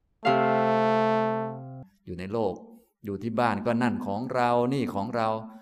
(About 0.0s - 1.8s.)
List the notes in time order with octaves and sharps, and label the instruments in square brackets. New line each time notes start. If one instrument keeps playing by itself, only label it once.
[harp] C3 F5 [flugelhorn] A3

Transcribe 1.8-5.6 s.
อยู่ในโลกอยู่ที่บ้านก็นั่นของเรานี่ของเรา